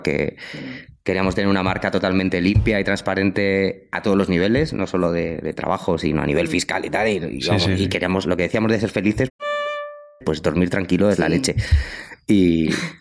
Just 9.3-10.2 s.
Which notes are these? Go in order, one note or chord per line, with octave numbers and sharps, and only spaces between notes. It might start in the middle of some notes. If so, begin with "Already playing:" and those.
D5